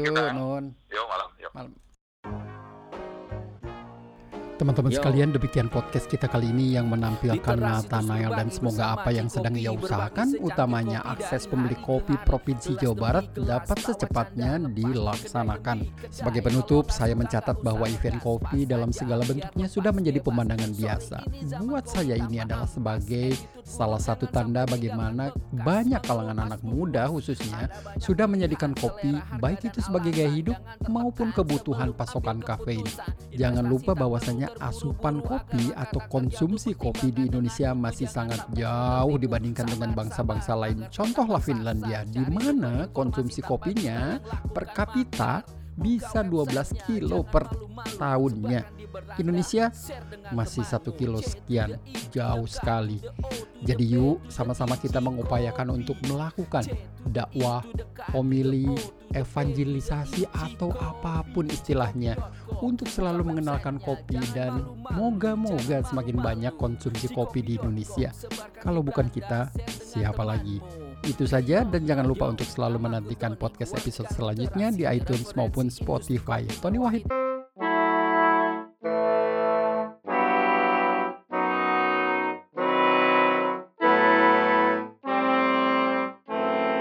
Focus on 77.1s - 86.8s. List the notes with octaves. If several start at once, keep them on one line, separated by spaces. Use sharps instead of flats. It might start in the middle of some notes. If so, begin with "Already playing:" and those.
Already playing: C4
F#3 A3 E4
A2 E3 A3
G2 F#3 B3 E4 G4
F#2 F#3 B3 D#4
D#3 F#3 C4 E4 B4
A2 F#3 B3 E4 A4
A2 G3 C4
F#2 E3 A3 C4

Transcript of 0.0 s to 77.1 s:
you Yuk, Kang. Nuhun. Yuk, malam. Yuk. Malam. Teman-teman sekalian, demikian podcast kita kali ini yang menampilkan Nathanael dan semoga apa yang sedang ia usahakan, utamanya akses pembeli kopi Provinsi Jawa Barat dapat secepatnya dilaksanakan. Sebagai penutup, saya mencatat bahwa event kopi dalam segala bentuknya sudah menjadi pemandangan biasa. Buat saya ini adalah sebagai salah satu tanda bagaimana banyak kalangan anak muda khususnya sudah menjadikan kopi baik itu sebagai gaya hidup maupun kebutuhan pasokan kafein. Jangan lupa bahwasanya asupan kopi atau konsumsi kopi di Indonesia masih sangat jauh dibandingkan dengan bangsa-bangsa lain. Contohlah Finlandia, di mana konsumsi kopinya per kapita bisa 12 kilo per tahunnya. Indonesia masih satu kilo sekian, jauh sekali. Jadi yuk sama-sama kita mengupayakan untuk melakukan dakwah, homili, evangelisasi atau apa pun istilahnya untuk selalu mengenalkan kopi dan moga-moga semakin banyak konsumsi kopi di Indonesia. Kalau bukan kita, siapa lagi? Itu saja dan jangan lupa untuk selalu menantikan podcast episode selanjutnya di iTunes maupun Spotify. Tony Wahid